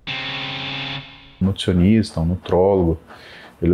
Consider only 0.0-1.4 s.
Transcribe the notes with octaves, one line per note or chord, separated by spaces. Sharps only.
C#3 C4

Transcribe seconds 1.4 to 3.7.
nutricionista, um nutrólogo, ele